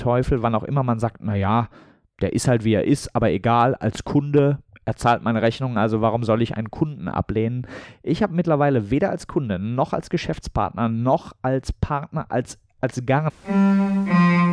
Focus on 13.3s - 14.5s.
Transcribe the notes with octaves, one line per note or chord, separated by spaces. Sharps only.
G3
F3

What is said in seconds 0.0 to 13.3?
Teufel, wann auch immer man sagt, naja, der ist halt wie er ist, aber egal, als Kunde er zahlt meine Rechnung, also warum soll ich einen Kunden ablehnen? Ich habe mittlerweile weder als Kunde noch als Geschäftspartner noch als Partner, als als gar